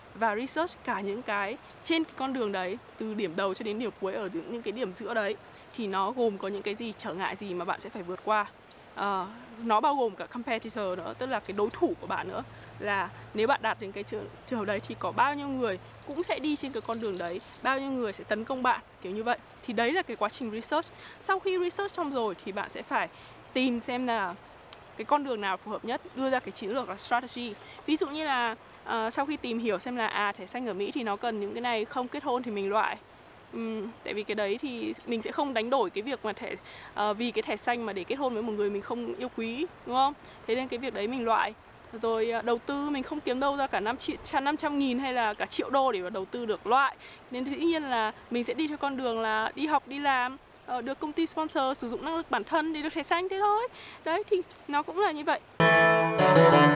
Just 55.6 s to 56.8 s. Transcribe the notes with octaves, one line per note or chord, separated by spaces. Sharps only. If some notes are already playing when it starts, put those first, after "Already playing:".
Already playing: E3 A3
D3 F#3
E3
D3